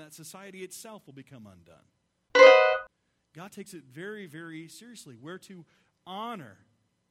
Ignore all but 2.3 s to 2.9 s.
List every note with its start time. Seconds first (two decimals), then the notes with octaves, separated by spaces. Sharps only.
2.35 B4
2.39 C5
2.43 D#5
2.46 F#5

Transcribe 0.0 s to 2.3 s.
that society itself will become undone.